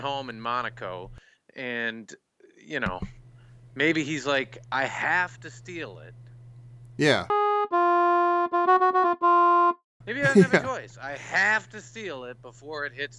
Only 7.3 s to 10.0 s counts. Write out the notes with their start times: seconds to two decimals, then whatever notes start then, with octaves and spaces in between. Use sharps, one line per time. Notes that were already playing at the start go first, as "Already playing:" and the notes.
Already playing: G#4
7.72 F4
8.53 F4
8.67 F#4
8.80 F#4
8.94 F#4
9.03 F4
9.22 F4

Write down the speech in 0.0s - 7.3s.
home in Monaco. And you know, maybe he's like, I have to steal it. Yeah,